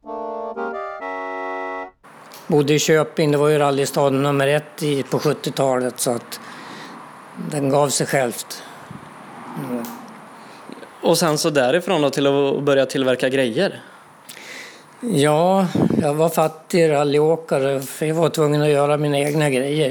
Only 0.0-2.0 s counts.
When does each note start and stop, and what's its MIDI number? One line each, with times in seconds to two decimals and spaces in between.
0.05 0.51 57
0.05 0.51 58
0.05 0.51 62
0.56 0.68 56
0.56 0.71 58
0.56 0.68 61
0.56 0.71 67
0.56 0.71 70
0.73 0.99 67
0.73 0.96 74
0.73 0.99 75
0.73 0.99 77
1.01 1.83 61
1.01 1.88 66
1.01 1.83 70
1.01 1.83 76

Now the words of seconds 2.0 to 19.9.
bodde i Köping, det var ju rallystaden nummer ett i, på 70-talet så att den gav sig självt. Och sen så därifrån då till att börja tillverka grejer? Ja, jag var fattig rallyåkare för jag var tvungen att göra mina egna grejer.